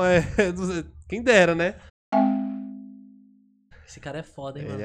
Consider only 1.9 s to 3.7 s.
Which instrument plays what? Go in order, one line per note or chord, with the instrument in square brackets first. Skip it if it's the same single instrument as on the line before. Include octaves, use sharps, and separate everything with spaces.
[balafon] G#3 C4 E5 G5 G#5